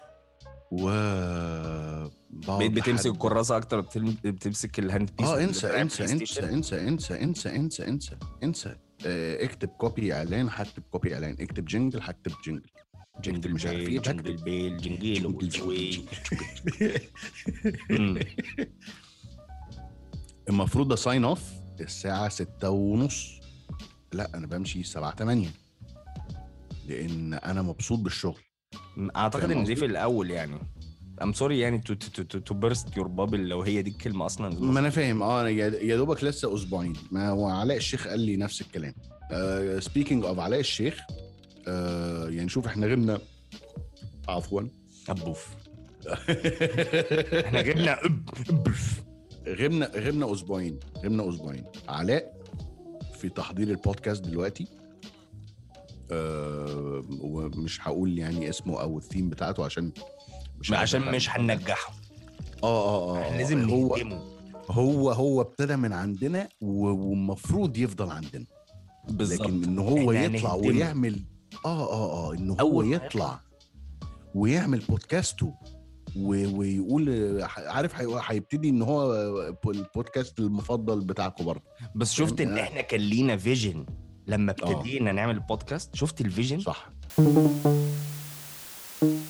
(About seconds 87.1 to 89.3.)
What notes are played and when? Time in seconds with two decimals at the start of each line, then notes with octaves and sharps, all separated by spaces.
87.18 D#3
87.26 D3
87.36 D#3
87.45 D3
87.65 D3
89.02 D#3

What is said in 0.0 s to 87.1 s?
و بقيت بتمسك الكراسة أكتر بتمسك ال handpiece آه انسى انسى انسى. انسى انسى انسى انسى انسى انسى. آه، اكتب copy إعلان هكتب copy إعلان. اكتب jingle هكتب jingle jingle مش عارف إيه jingle bell jingle،. المفروض ا sign off الساعة ستة ونص. لا أنا بمشي سبعة تمانية. لأن أنا مبسوط بالشغل. أعتقد إن دي؟ في الأول يعني. I'm sorry يعني to to to to burst your bubble لو هي دي الكلمة أصلا. ما أنا فاهم. آه يا يا دوبك لسه أسبوعين. ما هو علاء الشيخ قال لي نفس الكلام. speaking of علاء الشيخ آه يعني شوف إحنا غبنا. عفوا. أبوف. إحنا جبنا أب- أبف. غبنا غبنا أسبوعين. غبنا أسبوعين. علاء في تحضير البودكاست دلوقتي. آه ومش هقول يعني اسمه أو الثيم بتاعته عشان مش عشان مش. هننجحه آه آه آه لازم هو نهدمه هو هو ابتدى من عندنا والمفروض يفضل عندنا لكن إن هو يطلع هنهدمه. ويعمل آه آه آه إن هو يطلع ويعمل بودكاسته ويقول عارف هي- هيبتدي إن هو البودكاست المفضل بتاعكم برضه بس شفت إن آه. إحنا كان لينا فيجن لما ابتدينا نعمل بودكاست شفت الفيجن؟ صح